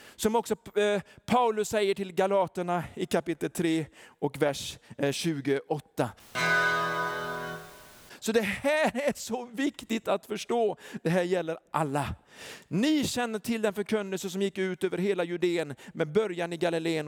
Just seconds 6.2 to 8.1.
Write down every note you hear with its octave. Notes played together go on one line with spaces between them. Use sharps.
E2 B2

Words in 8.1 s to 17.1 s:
Så det här är så viktigt att förstå. Det här gäller alla. Ni känner till den förkunnelse som gick ut över hela Judeen med början i Galileen